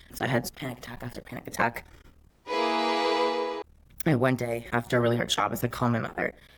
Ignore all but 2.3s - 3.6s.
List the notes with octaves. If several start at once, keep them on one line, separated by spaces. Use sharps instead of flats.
A#3 E4 G#4 B4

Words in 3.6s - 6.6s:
And one day, after a really hard job, I said, call my mother.